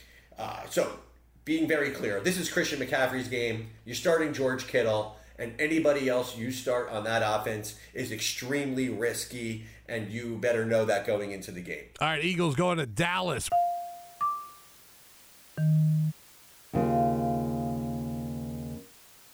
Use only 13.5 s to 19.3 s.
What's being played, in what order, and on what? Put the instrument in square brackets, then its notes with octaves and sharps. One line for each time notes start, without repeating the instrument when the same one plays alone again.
[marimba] F5
D6
D#3
[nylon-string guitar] D#2 C#3 F4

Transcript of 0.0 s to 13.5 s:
Uh, so, being very clear, this is Christian McCaffrey's game. You're starting George Kittle, and anybody else you start on that offense is extremely risky, and you better know that going into the game. All right, Eagles going to Dallas.